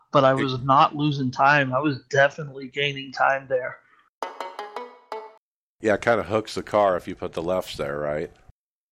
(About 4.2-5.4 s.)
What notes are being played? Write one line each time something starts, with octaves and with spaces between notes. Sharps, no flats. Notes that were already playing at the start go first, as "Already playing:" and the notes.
F#3
F#3
G#3
B3
A3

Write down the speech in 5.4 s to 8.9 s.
Yeah, it kind of hooks the car if you put the lefts there, right?